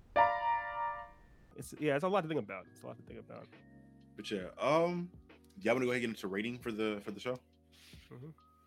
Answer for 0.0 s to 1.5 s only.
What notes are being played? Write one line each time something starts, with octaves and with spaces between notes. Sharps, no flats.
D5 F5 A#5 B5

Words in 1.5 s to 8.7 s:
It's yeah, it's a lot to think about. It's a lot to think about. But yeah, um, do y'all want to go ahead and get into rating for the for the show? Mhm.